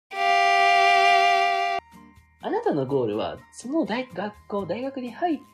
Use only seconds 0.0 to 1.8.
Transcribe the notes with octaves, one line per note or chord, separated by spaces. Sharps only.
G4 F5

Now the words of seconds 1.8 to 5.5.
あなたのゴールは、その大学校、大学に入っ